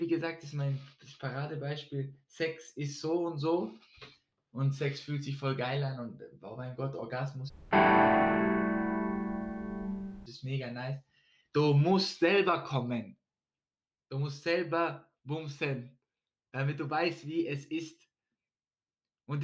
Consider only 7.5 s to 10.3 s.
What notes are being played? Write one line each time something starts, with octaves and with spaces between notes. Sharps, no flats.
G3 A3 E4 F#4 G4 A4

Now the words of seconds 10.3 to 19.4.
ist mega nice. Du musst selber kommen. Du musst selber bumsen, damit du weißt, wie es ist. Und